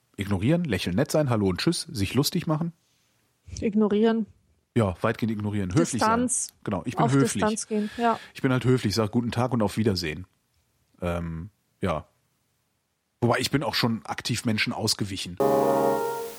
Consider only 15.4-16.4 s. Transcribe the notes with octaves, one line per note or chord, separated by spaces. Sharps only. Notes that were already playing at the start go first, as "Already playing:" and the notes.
Already playing: D#2 C#3 G#3
A#4